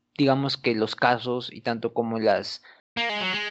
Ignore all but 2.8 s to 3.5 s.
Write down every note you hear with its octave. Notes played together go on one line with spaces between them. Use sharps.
A#3
G#3
F#3
G#3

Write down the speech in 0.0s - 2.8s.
digamos que los casos y tanto como las